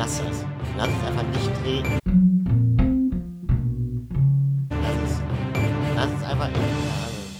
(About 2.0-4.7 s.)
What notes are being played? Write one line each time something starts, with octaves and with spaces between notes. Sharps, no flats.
F3 F#3
F2 A#2
C4
F3
A#1 B2
C#3 F3